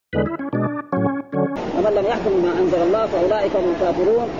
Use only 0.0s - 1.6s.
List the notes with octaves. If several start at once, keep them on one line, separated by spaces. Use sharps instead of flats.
E2 D3 G#3 B4
E4
C#4
B2 G#3 D4
A2 F#3 C#4
D3 F#3 C#4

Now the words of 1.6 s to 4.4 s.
ومن لم يحكم بما أنزل الله فأولئك هم الكافرون.